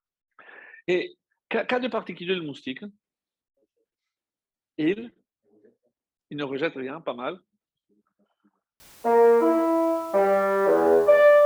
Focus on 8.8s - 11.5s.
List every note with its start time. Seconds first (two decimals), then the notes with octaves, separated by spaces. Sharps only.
9.05 A#3
9.41 E4
10.14 G3
10.66 E2
11.07 D5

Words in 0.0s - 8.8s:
Et cas de particulier le moustique, il, ne rejette rien, pas mal.